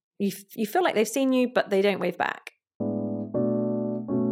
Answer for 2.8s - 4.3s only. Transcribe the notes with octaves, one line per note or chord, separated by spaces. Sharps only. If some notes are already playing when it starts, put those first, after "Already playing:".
Already playing: A2 G#3 B3 D4
B2 A3 D4
B2 A3 C#4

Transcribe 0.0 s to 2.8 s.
You you feel like they've seen you, but they don't wave back,